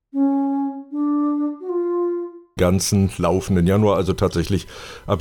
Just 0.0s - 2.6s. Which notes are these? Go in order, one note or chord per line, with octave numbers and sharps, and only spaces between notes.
C#4
D4
F#4
F4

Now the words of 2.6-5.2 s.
ganzen laufenden Januar, also tatsächlich ab